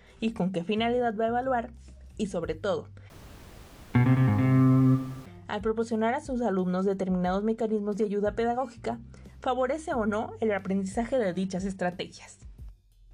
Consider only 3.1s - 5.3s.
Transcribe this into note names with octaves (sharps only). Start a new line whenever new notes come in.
B2
C3
C3
G#2
C3